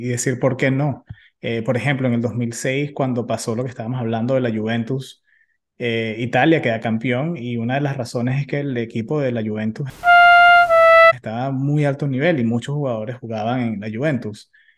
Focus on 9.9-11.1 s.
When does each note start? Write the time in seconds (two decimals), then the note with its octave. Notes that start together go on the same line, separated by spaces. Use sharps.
10.06 F5
10.69 E5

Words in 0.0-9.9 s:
decir por qué no. Eh, por ejemplo, en el 2006, cuando pasó lo que estábamos hablando de la Juventus, eh, Italia queda campeón y una de las razones es que el equipo de la Juventus